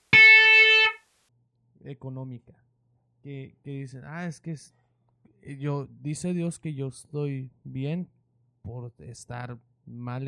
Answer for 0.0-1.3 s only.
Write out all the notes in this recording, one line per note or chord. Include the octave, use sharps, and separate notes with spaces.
A4